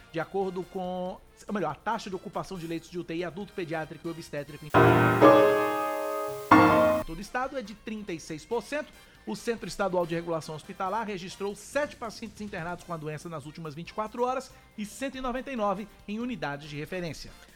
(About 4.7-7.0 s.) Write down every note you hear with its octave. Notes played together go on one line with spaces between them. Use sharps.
A#1 E2 A#2 G3 C6
D#4 G#4 C#5 A5 C6 D6
F2 G#2 A#3 F5 A5 C#6
D#5 C6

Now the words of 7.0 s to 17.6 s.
todo o estado é de 36%. O Centro Estadual de Regulação Hospitalar registrou 7 pacientes internados com a doença nas últimas 24 horas e 199 em unidades de referência.